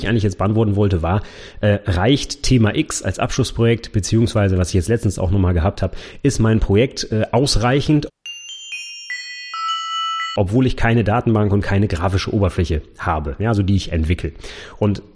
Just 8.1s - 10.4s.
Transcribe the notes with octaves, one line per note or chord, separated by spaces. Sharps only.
F7
G7
D#7
B6
E6
F#7
B6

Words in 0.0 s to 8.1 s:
ich eigentlich jetzt beantworten wollte, war, äh, reicht Thema X als Abschlussprojekt, beziehungsweise was ich jetzt letztens auch nochmal gehabt habe, ist mein Projekt äh, ausreichend,